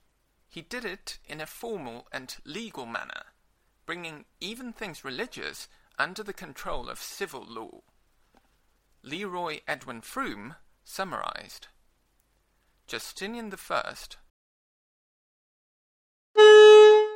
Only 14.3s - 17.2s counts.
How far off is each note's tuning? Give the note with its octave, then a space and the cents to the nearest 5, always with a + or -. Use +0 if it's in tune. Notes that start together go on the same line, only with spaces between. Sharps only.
G#4 +45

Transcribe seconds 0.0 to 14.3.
He did it in a formal and legal manner, bringing even things religious under the control of civil law. Leroy Edwin Froom summarized Justinian I,